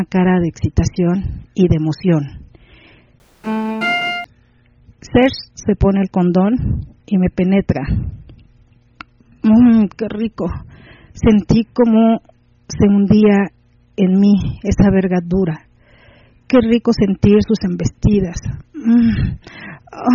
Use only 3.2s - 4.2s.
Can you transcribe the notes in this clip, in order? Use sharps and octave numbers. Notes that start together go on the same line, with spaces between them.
A3
F5